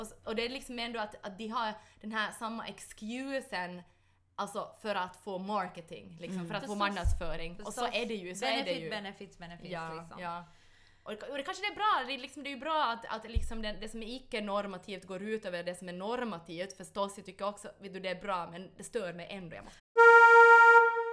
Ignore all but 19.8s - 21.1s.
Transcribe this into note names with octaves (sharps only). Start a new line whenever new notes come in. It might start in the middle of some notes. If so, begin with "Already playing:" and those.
A#4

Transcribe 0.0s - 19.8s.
och, och det är liksom ändå att, att de har den här samma excusen Alltså för att få marketing, liksom, för att få marknadsföring. Och så är det ju. Så är det benefit, ju. benefits, benefits Ja, liksom. ja. Och, och det kanske det är bra, det är, liksom, det är ju bra att, att liksom det, det som är icke-normativt går ut över det som är normativt förstås. Jag tycker också vet du, det är bra men det stör mig ändå, jag måste